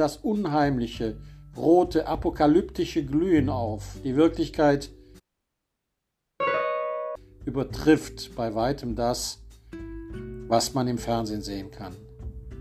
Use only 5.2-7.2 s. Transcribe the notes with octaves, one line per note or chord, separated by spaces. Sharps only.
C#5
B4
D#5